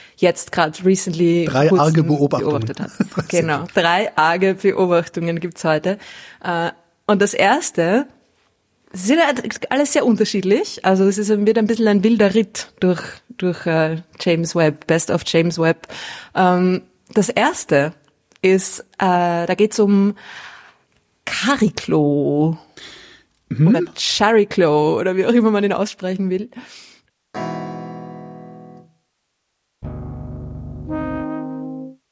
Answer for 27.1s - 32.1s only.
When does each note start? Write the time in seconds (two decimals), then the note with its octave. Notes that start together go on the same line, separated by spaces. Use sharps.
27.35 G#2 B2 E3
29.83 G#1 D2 B2
30.87 D#3 C4 D#4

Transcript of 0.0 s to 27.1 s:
jetzt gerade recently Drei arge Beobachtungen. beobachtet hat. Genau, drei arge Beobachtungen gibt's heute. Äh, Und das erste, sie sind halt alles sehr unterschiedlich. Also es ist, wird ein bisschen ein wilder Ritt durch, durch äh, James Webb, Best of James Webb. Das erste ist, äh, da geht's um Cariclo oder Chariclo oder wie auch immer man den aussprechen will.